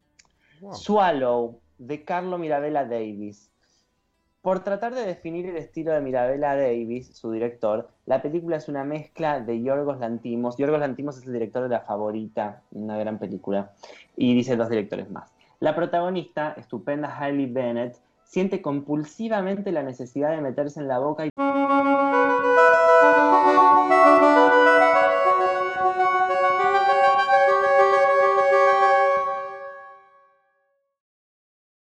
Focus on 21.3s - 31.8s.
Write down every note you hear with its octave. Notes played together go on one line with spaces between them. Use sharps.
C#4
C#4
C#4
C#4
C#4
B4
B4
B4
E5
E5
B4
D4
D4
F#4
D4
F#4
F#4
E5
D4
D4
B4
B4
E5
F#5
C#5
C#5
F#4
C#5
F#5
F#4
F#4
F#5
F#4
C#5
F#5
G4
G5
C#5
G5
G5
C#5
G4
C#5
G4
C#5
C#5
G4
C#5
G4
G5
C#5